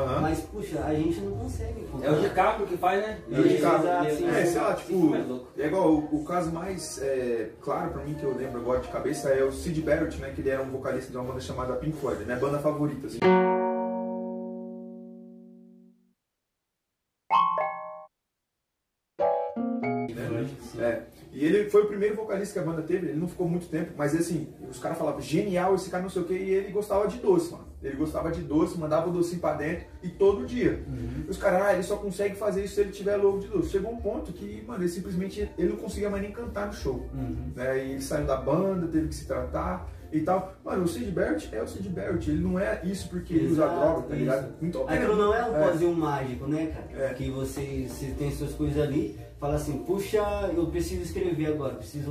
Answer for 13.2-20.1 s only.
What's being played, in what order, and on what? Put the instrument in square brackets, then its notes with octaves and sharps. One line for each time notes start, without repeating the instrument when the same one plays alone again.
[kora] F#3 A#3
[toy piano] G5 A5 A#5 C6 C#6
D#5 G5
[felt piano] B4 C#5 D5 E5 G5 G#5
A#3 C4
B2 G#4 F5 C#7